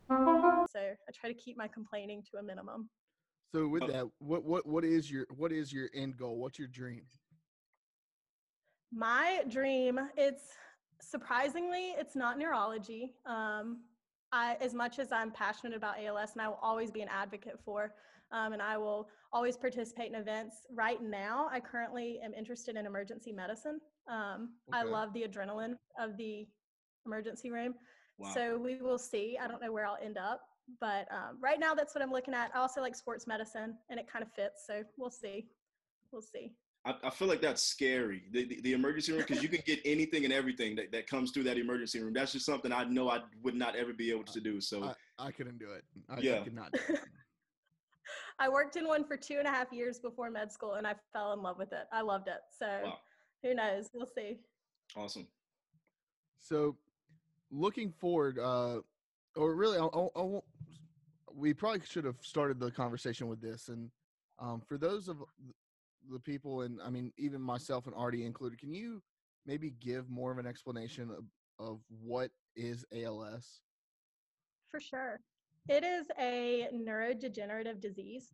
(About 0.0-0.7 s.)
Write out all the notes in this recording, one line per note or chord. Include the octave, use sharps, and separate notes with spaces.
C4
E4
F4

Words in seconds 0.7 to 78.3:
So I try to keep my complaining to a minimum. So with that, what what what is your what is your end goal? What's your dream? My dream, it's surprisingly, it's not neurology. Um, I, as much as I'm passionate about ALS and I will always be an advocate for, um, and I will always participate in events. Right now, I currently am interested in emergency medicine. Um, okay. I love the adrenaline of the emergency room. Wow. So we will see. I don't know where I'll end up, but um, right now that's what I'm looking at. I also like sports medicine, and it kind of fits. So we'll see. We'll see. I, I feel like that's scary. The, the, the emergency room, because you can get anything and everything that, that comes through that emergency room. That's just something I know I would not ever be able to do. So I, I couldn't do it. I, yeah. I could not. I worked in one for two and a half years before med school, and I fell in love with it. I loved it. So wow. who knows? We'll see. Awesome. So looking forward, uh, or really, I'll, I'll, we probably should have started the conversation with this. And um, for those of the people, and I mean, even myself and Artie included, can you maybe give more of an explanation of, of what is ALS? For sure. It is a neurodegenerative disease.